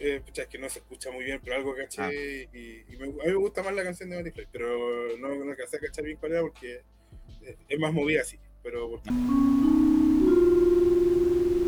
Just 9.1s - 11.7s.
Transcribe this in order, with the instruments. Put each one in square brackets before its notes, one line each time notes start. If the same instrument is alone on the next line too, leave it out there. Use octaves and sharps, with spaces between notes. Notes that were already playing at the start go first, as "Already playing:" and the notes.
Already playing: [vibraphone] B3
C#4
D#4
F#4
F4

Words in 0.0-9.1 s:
eh, es que no se escucha muy bien, pero algo caché Ah. y, y me- a mí me gusta más la canción de Matty Fly, pero no, no alcancé a cachar bien cuál era porque eh, es más movida así, pero porque